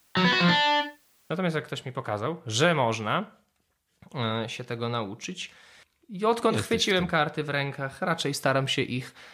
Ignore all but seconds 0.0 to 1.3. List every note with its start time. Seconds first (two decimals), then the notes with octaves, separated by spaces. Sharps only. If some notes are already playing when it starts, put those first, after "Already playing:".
0.17 F#3
0.25 B3
0.33 F#4
0.40 F3
0.48 D4